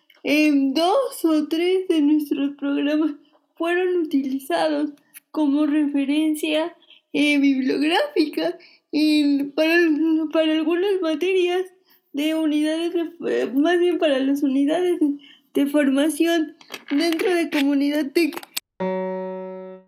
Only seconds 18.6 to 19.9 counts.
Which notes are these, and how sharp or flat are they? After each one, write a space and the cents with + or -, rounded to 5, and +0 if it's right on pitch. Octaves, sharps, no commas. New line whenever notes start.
F#3 +20